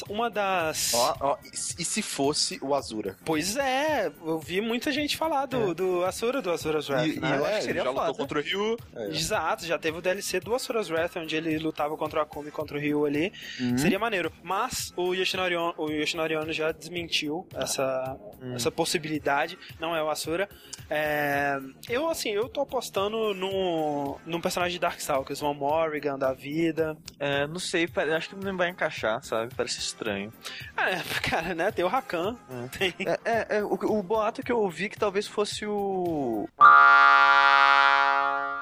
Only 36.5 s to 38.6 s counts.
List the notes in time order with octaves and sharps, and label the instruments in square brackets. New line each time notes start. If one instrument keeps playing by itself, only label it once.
[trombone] C#3 [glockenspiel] D6 D#6 F6